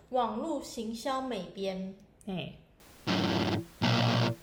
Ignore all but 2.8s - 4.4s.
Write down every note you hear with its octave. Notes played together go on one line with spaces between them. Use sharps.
F#2 A2
B1 A#2